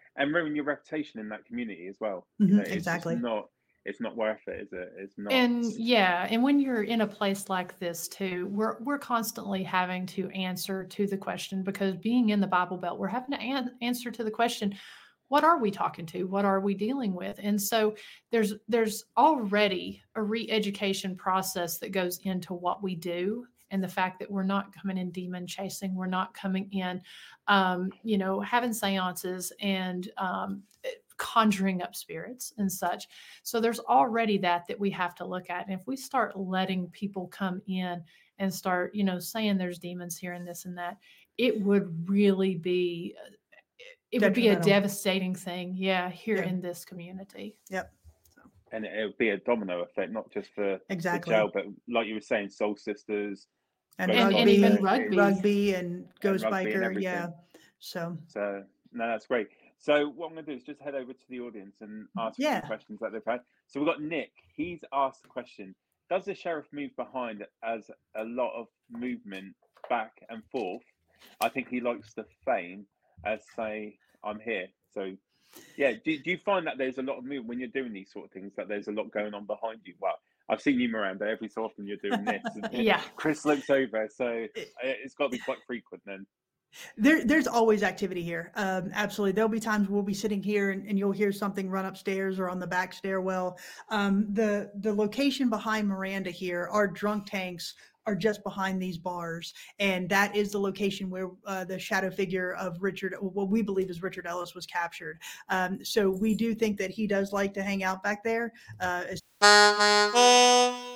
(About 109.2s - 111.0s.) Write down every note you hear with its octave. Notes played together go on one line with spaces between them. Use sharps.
G#3
G#3
B3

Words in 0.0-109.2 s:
and ruin your reputation in that community as well. Mhm, You know, it's exactly. not it's not worth it, is it? It's not. And yeah, and when you're in a place like this too, we're we're constantly having to answer to the question because being in the Bible Belt, we're having to an- answer to the question, what are we talking to? What are we dealing with? And so there's there's already a re-education process that goes into what we do and the fact that we're not coming in demon chasing, we're not coming in, um, you know, having seances and um, conjuring up spirits and such. So there's already that that we have to look at. And if we start letting people come in and start, you know, saying there's demons here and this and that, it would really be it would be a devastating thing, yeah, here Yeah. in this community. Yep. And it would be a domino effect, not just for Exactly. the jail, but like you were saying, Soul Sisters. And, And- and rugby, and- rugby. rugby and Ghost rugby Biker. everything. yeah. So So no, that's great. So what I'm going to do is just head over to the audience and ask Yeah. few questions that they've had. So we've got Nick. He's asked a question: Does the sheriff move behind as a lot of movement back and forth? I think he likes the fame as say, "I'm here." So yeah, do, do you find that there's a lot of movement when you're doing these sort of things? That there's a lot going on behind you. Well, I've seen you, Miranda. Every so often you're doing this. Yeah. Kris looks over, so uh, it's got to be quite frequent then. there, there's always activity here. Um, absolutely. There'll be times we'll be sitting here and, and you'll hear something run upstairs or on the back stairwell. Um, the, the location behind Miranda here, are drunk tanks are just behind these bars. And that is the location where uh, the shadow figure of Richard, what we believe is Richard Ellis was captured. Um, so we do think that he does like to hang out back there, uh,